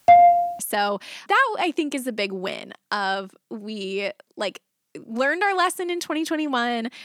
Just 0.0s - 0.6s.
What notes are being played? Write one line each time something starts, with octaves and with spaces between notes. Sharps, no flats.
F5